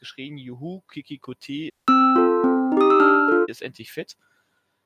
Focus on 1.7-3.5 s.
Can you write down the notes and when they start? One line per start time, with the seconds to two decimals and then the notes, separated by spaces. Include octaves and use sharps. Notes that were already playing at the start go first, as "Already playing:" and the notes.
1.88 C4 E6
2.16 F4 A4
2.44 C4
2.72 D#4
2.77 G4 D#6
2.90 E6
3.00 D4 F6
3.28 F4 A4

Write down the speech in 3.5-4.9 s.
ist endlich fit.